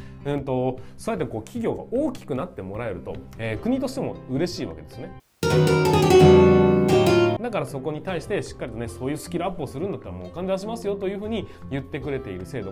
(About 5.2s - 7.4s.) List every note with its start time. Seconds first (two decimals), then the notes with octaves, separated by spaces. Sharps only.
5.43 A#4
5.50 F#2 D#3 F#3 B3 B4
5.67 A#4
5.85 A4
5.93 G#4
6.02 G4
6.10 F#4
6.19 F2 D3 G3 B3 D4
6.88 A2 F#3 A#3 D#4 G4
7.06 F4